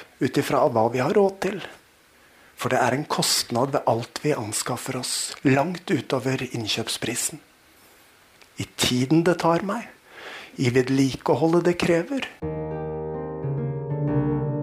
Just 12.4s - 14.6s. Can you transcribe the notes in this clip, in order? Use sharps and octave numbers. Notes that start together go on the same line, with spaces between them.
D#2
G4
C4
C#3
A#3
D3
C2
D3